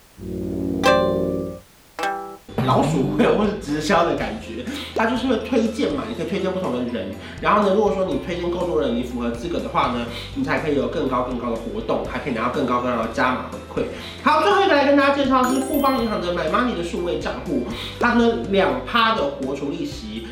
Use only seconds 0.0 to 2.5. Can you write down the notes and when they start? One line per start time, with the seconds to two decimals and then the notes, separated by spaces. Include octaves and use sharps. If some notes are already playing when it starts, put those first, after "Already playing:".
0.18 A1 F#2
0.84 G4 C5 D5
1.99 E3 G3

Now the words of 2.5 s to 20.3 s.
老鼠会或是直销的感觉，它就是会推荐嘛，你可以推荐不同的人。然后呢，如果说你推荐够多人，你符合资格的话呢，你才可以有更高更高的活动，还可以拿到更高更高的加码回馈。好，最后一个来跟大家介绍是富邦银行的 My Money 的数位账户，它呢两趴的活储利息，